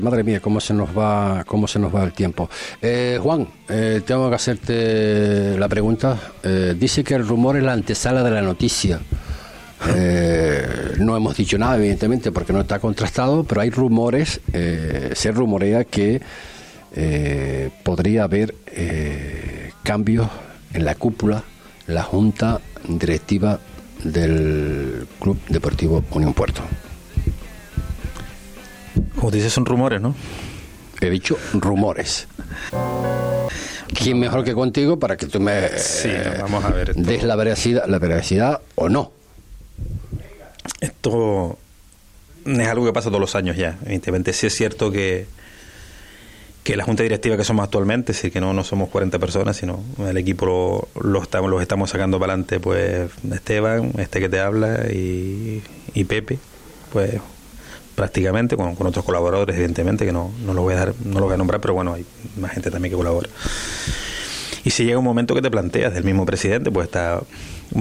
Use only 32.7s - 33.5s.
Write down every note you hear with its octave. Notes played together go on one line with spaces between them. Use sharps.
B1 B2 F#3 A3 C4 C5 D5
B4 C#5
C#5